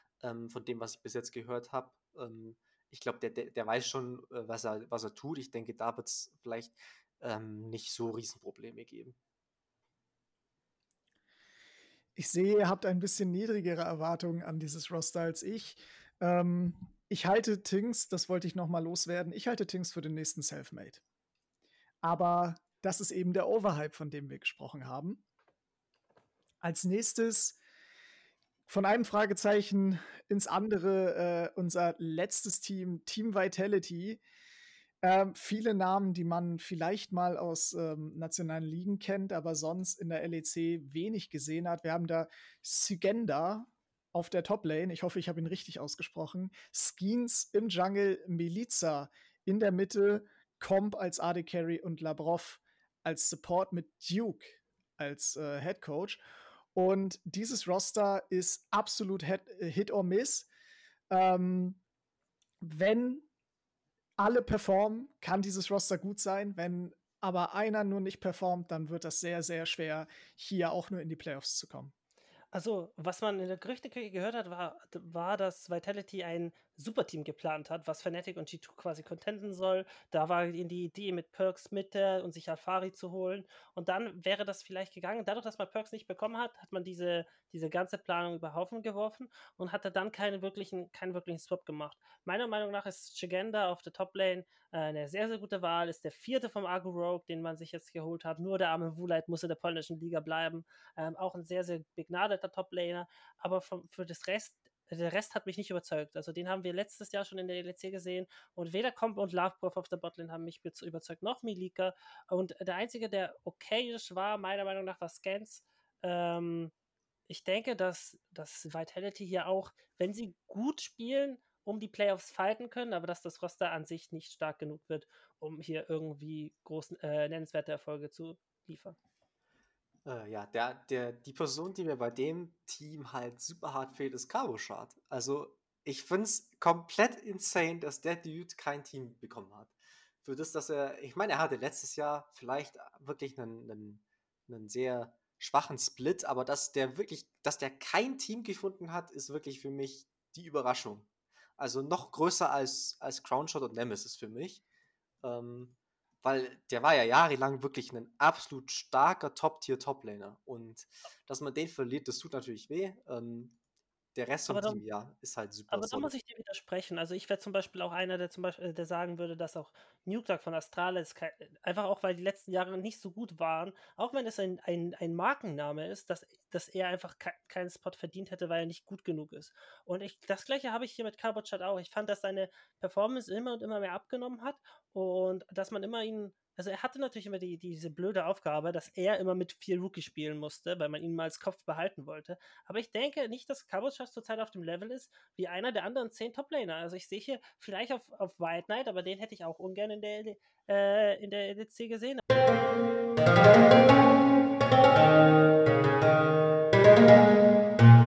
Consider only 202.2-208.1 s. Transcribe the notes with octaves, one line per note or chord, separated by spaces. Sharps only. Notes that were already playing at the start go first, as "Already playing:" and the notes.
C4
A#3
D#3
F3
G3
G#3
A#3
C4
C#4
C#4
C4
C#4
D#3
C#3
C#3
D#3
G3
G#3
A#3
G#3
A#2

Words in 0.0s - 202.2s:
ähm, von dem, was ich bis jetzt gehört habe. Ähm, ich glaube, der, der, der, weiß schon, äh, was, er, was er tut. Ich denke, da wird es vielleicht ähm, nicht so Riesenprobleme geben. Ich sehe, ihr habt ein bisschen niedrigere Erwartungen an dieses Roster als ich. Ähm, ich halte Tings, das wollte ich noch mal loswerden, ich halte Tings für den nächsten Selfmade. Aber das ist eben der Overhype, von dem wir gesprochen haben. Als nächstes von einem Fragezeichen ins andere äh, unser letztes Team, Team Vitality. Ähm, viele Namen, die man vielleicht mal aus ähm, nationalen Ligen kennt, aber sonst in der LEC wenig gesehen hat. Wir haben da Sygenda auf der Top-Lane. Ich hoffe, ich habe ihn richtig ausgesprochen. Skeens im Jungle, Miliza in der Mitte, Comp als AD Carry und Labrov als Support mit Duke als äh, Head Coach. Und dieses Roster ist absolut Hit, Hit or Miss. Ähm, wenn alle performen, kann dieses Roster gut sein. Wenn aber einer nur nicht performt, dann wird das sehr, sehr schwer, hier auch nur in die Playoffs zu kommen. Also, was man in der Gerüchteküche gehört hat, war, war, dass Vitality ein Superteam geplant hat, was Fnatic und G2 quasi contenten soll. Da war ihnen die Idee, mit Perks Mitte und sich Alfari zu holen. Und dann wäre das vielleicht gegangen. Dadurch, dass man Perks nicht bekommen hat, hat man diese, diese ganze Planung über Haufen geworfen und hatte dann keinen wirklichen, keinen wirklichen Swap gemacht. Meiner Meinung nach ist Chigenda auf der Toplane äh, eine sehr, sehr gute Wahl. Ist der vierte vom Argo Rogue, den man sich jetzt geholt hat. Nur der arme Wulite muss in der polnischen Liga bleiben. Ähm, auch ein sehr, sehr begnadeter Top-Laner, aber vom, für das Rest der Rest hat mich nicht überzeugt. Also den haben wir letztes Jahr schon in der LEC gesehen und weder Comp und Loveproof auf der Botlane haben mich überzeugt, noch Milika. Und der einzige, der okayisch war, meiner Meinung nach, war Scans. Ähm, ich denke, dass, dass Vitality hier auch, wenn sie gut spielen, um die Playoffs fighten können, aber dass das Roster an sich nicht stark genug wird, um hier irgendwie großen, äh, nennenswerte Erfolge zu liefern. Äh, ja, der, der, die Person, die mir bei dem Team halt super hart fehlt, ist Carboshard. Also, ich finde es komplett insane, dass der Dude kein Team bekommen hat. Für das, dass er, ich meine, er hatte letztes Jahr vielleicht wirklich einen, einen, einen sehr schwachen Split, aber dass der wirklich, dass der kein Team gefunden hat, ist wirklich für mich die Überraschung. Also noch größer als, als Crownshot und Nemesis für mich. Ähm, weil der war ja jahrelang wirklich ein absolut starker Top-Tier-Top-Laner. Und dass man den verliert, das tut natürlich weh. Ähm, der Rest vom Team, ja, ist halt super. Aber da muss ich dir widersprechen. Also ich wäre zum Beispiel auch einer, der zum Beispiel, der sagen würde, dass auch Nuke von Astralis einfach auch, weil die letzten Jahre nicht so gut waren, auch wenn es ein, ein, ein Markenname ist, dass, dass er einfach ke keinen Spot verdient hätte, weil er nicht gut genug ist. Und ich, das gleiche habe ich hier mit Carbochat auch. Ich fand, dass seine Performance immer und immer mehr abgenommen hat und dass man immer ihn also er hatte natürlich immer die, diese blöde Aufgabe, dass er immer mit vier Rookie spielen musste, weil man ihn mal als Kopf behalten wollte. Aber ich denke nicht, dass Cabochas zurzeit auf dem Level ist wie einer der anderen zehn Top-Laner. Also ich sehe hier vielleicht auf, auf White Knight, aber den hätte ich auch ungern in der, äh, in der LEC gesehen.